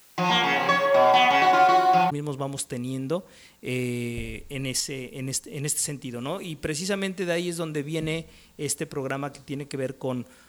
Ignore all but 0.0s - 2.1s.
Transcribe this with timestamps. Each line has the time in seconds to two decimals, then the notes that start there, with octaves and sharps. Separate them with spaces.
0.18 F3
0.30 A#3
0.43 C#3
0.56 C3
0.69 C#5
0.94 B2
1.14 B3
1.30 C#3
1.42 F#4
1.53 F4
1.69 F#4
1.93 F3